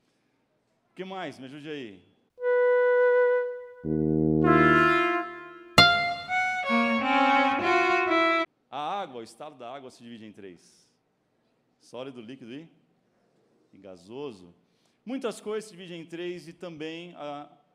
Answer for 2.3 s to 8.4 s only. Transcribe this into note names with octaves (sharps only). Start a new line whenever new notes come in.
B4
D#2
E4 F4
F5
F#5
A#3 C#5
C4 C#4
F4 F#4
E4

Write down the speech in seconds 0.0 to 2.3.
O que mais? Me ajude aí.